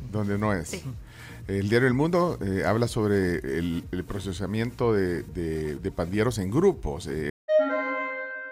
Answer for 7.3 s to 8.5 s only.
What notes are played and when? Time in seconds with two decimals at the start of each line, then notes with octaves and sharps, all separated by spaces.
7.49 D#5
7.59 C#4
7.70 C5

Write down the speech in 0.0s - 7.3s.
donde no es. Sí. El diario El Mundo eh, habla sobre el, el procesamiento de, de- de pandilleros en grupos. Eh,